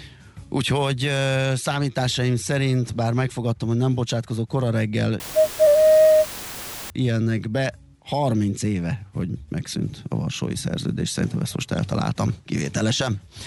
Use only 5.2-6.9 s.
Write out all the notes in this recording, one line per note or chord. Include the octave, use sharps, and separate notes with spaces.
D#5
D#5
D5
D#5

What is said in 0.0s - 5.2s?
Úgyhogy számításaim szerint, bár megfogadtam, hogy nem bocsátkozó kora reggel